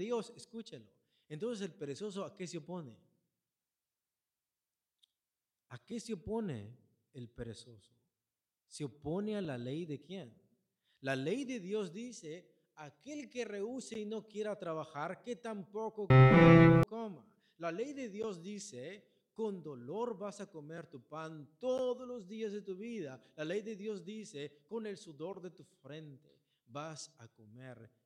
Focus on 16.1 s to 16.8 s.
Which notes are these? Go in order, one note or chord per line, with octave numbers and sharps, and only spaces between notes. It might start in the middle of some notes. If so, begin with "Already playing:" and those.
Already playing: C3
E3